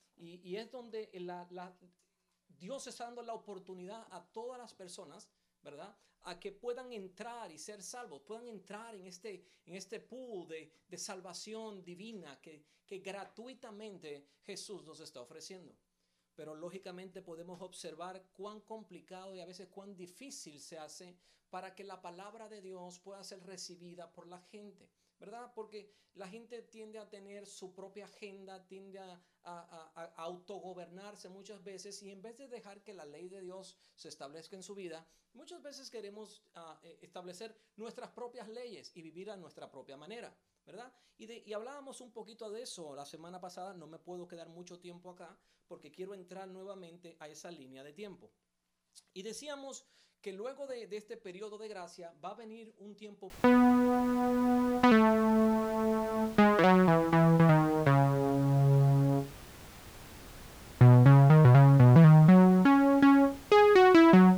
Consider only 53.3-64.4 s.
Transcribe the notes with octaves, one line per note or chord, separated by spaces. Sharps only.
B3
B3
A3
G#3
E3
F#3
E3
E3
E3
D#3
C#3
B2
C#3
D#3
B2
C#3
B2
E3
D#3
F#3
C#4
C#4
G#4
F#4
E4
F#3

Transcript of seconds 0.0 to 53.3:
Y, es donde Dios está dando la oportunidad a todas las personas, ¿verdad? A que puedan entrar y ser salvos, puedan entrar en este, en este pool de, salvación divina que, que gratuitamente Jesús nos está ofreciendo pero lógicamente podemos observar cuán complicado y a veces cuán difícil se hace para que la palabra de Dios pueda ser recibida por la gente, ¿verdad? Porque la gente tiende a tener su propia agenda, tiende a, autogobernarse muchas veces y en vez de dejar que la ley de Dios se establezca en su vida, muchas veces queremos eh, establecer nuestras propias leyes y vivir a nuestra propia manera. ¿verdad? Y, hablábamos un poquito de eso la semana pasada, no me puedo quedar mucho tiempo acá porque quiero entrar nuevamente a esa línea de tiempo. Y decíamos que luego de, este periodo de gracia va a venir un tiempo